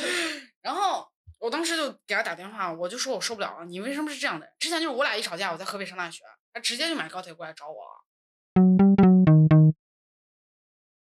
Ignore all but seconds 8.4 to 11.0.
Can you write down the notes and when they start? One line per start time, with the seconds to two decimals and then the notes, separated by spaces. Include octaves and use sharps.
8.56 F#3
8.79 G3
8.98 G3
9.03 F#3
9.27 D#3
9.51 D#3